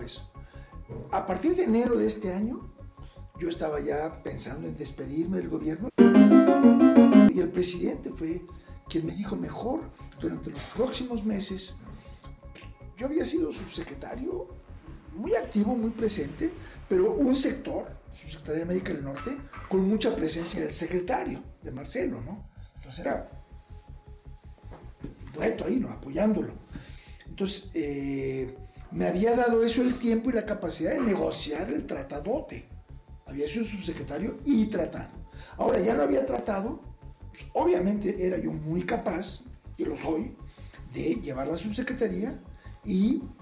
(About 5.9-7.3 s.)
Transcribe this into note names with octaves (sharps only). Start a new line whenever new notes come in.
G3 A#3
G#3 C4
C4 E4
C#4 F4
A#3 C#4
C4 E4
A#3 C#4
G#3 C4